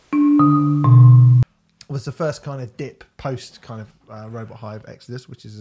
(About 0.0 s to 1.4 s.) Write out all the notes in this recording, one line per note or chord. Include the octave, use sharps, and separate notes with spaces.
D4
D3
B2